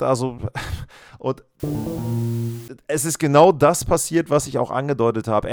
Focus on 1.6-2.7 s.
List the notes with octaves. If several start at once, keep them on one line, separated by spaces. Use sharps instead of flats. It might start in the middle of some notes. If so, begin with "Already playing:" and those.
D3
A2
E3
A#2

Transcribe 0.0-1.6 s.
Also, und